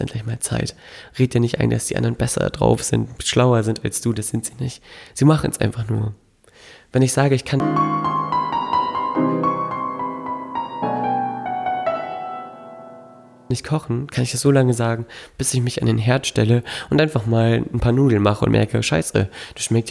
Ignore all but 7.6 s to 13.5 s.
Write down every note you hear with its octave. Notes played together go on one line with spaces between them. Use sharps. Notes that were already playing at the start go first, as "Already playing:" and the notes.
Already playing: D#3 G#3 C#4 F4 C6
C#6
C6
B5
A#5
B5
C6
C3 E3 G3 C4 D#4 C6
C#6
C6
B5
B5
A#5
B2 F#3 A3 D4 G#5
G5
F#5
F#5
E5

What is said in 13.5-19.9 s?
nicht kochen, kann ich das so lange sagen, bis ich mich an den Herd stelle und einfach mal ein paar Nudeln mache und merke, scheiße, das schmeckt